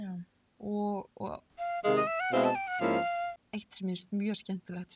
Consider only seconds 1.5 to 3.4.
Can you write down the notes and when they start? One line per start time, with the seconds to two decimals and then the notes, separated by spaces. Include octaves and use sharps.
1.59 F5
1.83 C3 D#3 G#3 F5
1.95 D#5
2.07 E5
2.20 F#5
2.31 B2 G#3 C4 E4 F5
2.44 A5
2.55 G5
2.67 F#5
2.79 G#2 F3 A#3 C#4 E4 F5